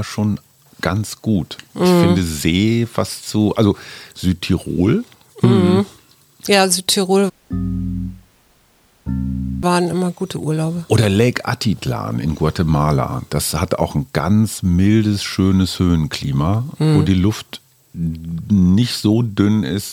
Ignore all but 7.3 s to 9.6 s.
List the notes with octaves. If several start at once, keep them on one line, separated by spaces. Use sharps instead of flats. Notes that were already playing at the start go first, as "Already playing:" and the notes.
A1 G2 F#3 C4
D2 C3 G3 C4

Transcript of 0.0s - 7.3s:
schon ganz gut. Ich finde See fast so, also Südtirol Ja, Südtirol